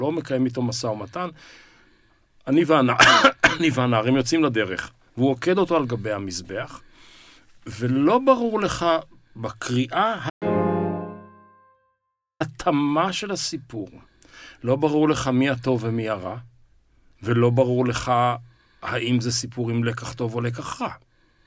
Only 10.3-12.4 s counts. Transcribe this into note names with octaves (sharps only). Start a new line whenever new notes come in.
G2 F3 G#3 C5